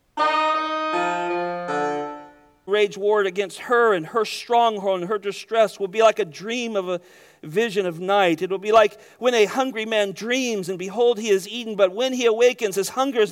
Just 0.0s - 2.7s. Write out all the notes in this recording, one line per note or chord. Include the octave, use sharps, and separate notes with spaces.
D#4
D#4
F3
F3
D3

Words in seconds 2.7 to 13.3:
rage war against her and her stronghold and her distress will be like a dream of a vision of night. It will be like when a hungry man dreams, and behold, he is eaten, but when he awakens, his hunger is